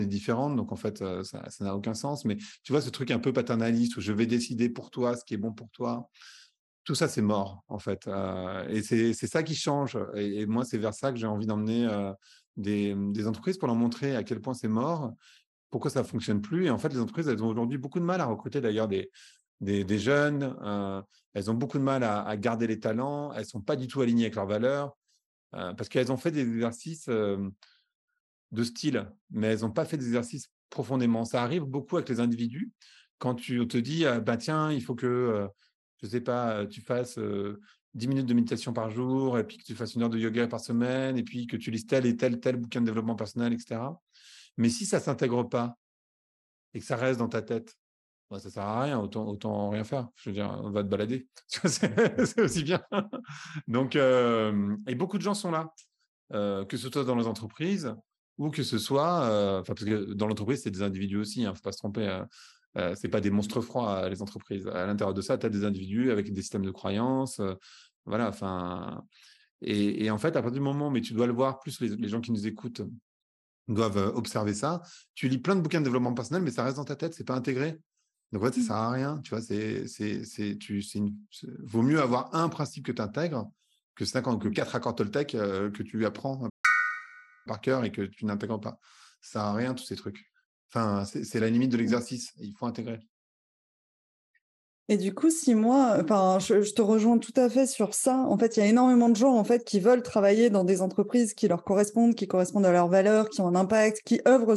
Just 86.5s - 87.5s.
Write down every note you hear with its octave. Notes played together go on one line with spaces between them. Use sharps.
D#6 F6 F#6 A#6 B6 C#7